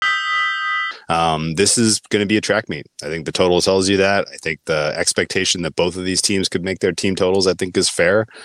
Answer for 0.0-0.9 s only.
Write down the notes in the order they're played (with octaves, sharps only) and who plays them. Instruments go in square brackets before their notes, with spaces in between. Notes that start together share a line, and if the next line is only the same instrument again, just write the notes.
[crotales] D#6 E6 G6 B6 G7